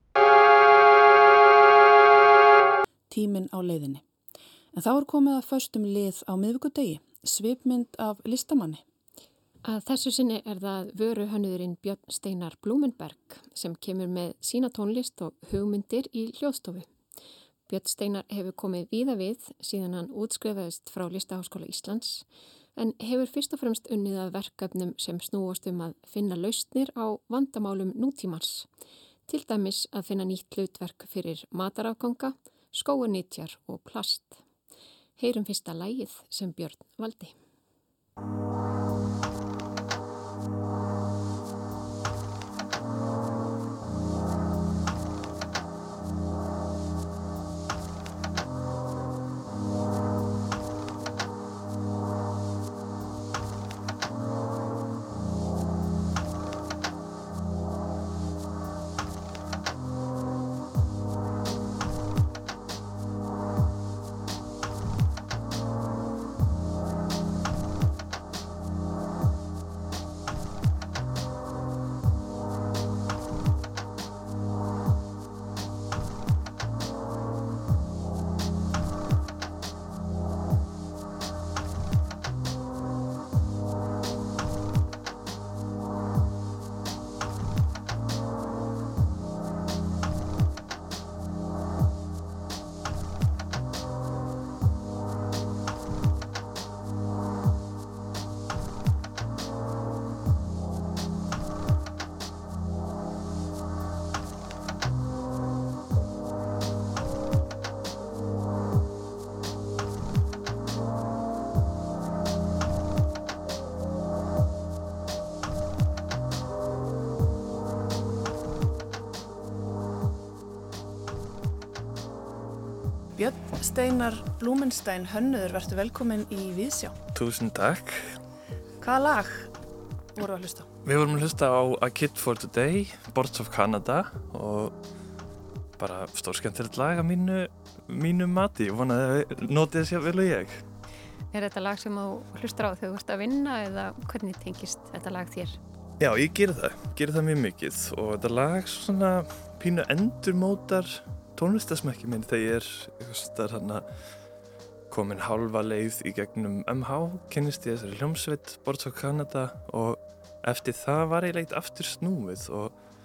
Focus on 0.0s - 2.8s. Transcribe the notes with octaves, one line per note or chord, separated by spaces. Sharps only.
G4 G#4 C#5 F5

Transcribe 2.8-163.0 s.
Tímin á leiðinni. En þá er komið að förstum lið á miðvíkudegi, svipmynd af listamanni. Að þessu sinni er það vöru hönnuðurinn Björn Steinar Blúmenberg sem kemur með sína tónlist og hugmyndir í hljóðstofu. Björn Steinar hefur komið víða við síðan hann útskrifaðist frá Listaháskóla Íslands en hefur fyrst og fremst unnið að verkefnum sem snúast um að finna lausnir á vandamálum nútímans. Til dæmis að finna nýtt hlutverk fyrir matarafganga, skóunitjar og plast. Heyrum fyrsta lægið sem Björn valdi. Steinar Blúmenstein, hönnuður, verður velkomin í Víðsjá. Túsund takk. Hvaða lag voru að hlusta? Við vorum að hlusta á A Kid for Today, Boards of Canada og bara stórskjöntilegt lag að mínu, mínu mati. Ég vonaði að notið þess að og ég. Er þetta lag sem þú hlustar á þegar þú ert að vinna eða hvernig tengist þetta lag þér? Já, ég ger það. Ger það mjög mikið og þetta lag svona pínu endurmótar tónlistasmekki minn þegar ég er komin halva leið í gegnum MH, kennist ég þessari hljómsveit Boards of Canada og eftir það var ég leitt aftur snúið og,